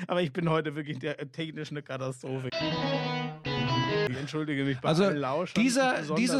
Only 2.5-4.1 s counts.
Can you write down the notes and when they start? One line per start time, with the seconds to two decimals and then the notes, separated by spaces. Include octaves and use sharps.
2.53 E4
2.61 D#3 D#4
2.70 E3 B3
2.77 D#3 C#4
2.93 B3
3.03 B3
3.46 C#3 B3
3.57 A#2
3.68 B2 E4
3.78 C#3
3.89 D#3 G#3